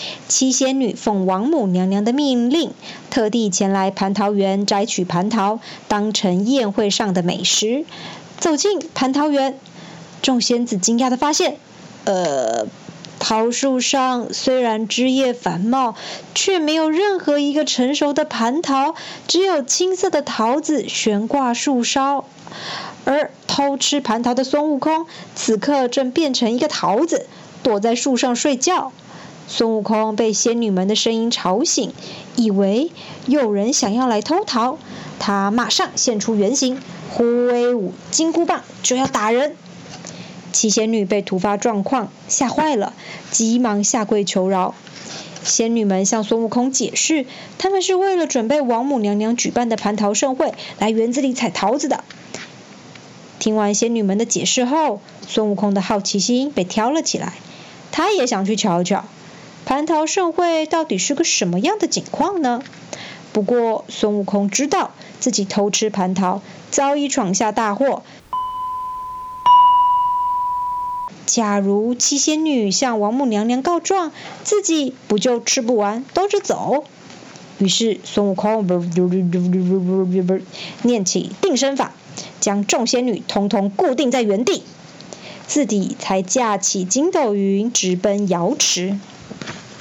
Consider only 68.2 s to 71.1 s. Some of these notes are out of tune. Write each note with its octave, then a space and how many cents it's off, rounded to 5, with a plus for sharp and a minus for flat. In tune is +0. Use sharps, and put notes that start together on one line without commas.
B5 +35
B5 +0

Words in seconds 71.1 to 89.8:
假如七仙女向王母娘娘告状，自己不就吃不完兜着走？于是孙悟空念起定身法，将众仙女统统固定在原地。自己才架起筋斗云，直奔瑶池。